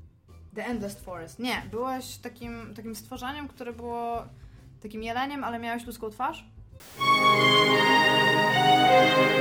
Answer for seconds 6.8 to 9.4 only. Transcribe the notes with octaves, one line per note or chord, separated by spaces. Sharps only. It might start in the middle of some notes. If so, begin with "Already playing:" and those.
C3 D#3 G#3 C#6
C6
A#5
C3 D#3 G#3 F#5
C5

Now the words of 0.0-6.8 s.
The Endless Forest. Nie, byłeś takim, takim stworzeniem, które było takim jeleniem, ale miałeś ludzką twarz.